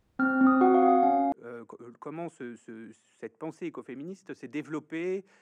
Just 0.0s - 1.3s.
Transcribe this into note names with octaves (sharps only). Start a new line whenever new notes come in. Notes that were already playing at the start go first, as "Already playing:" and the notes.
C4 F6
C4
D#6
F#4 F#5
F5
F#4
F5
C#4 F5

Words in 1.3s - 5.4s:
comment cette pensée écoféministe s'est développée